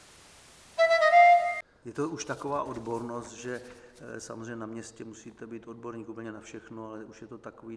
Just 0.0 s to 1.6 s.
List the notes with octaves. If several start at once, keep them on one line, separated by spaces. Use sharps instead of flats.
E5
E5
D#5
F5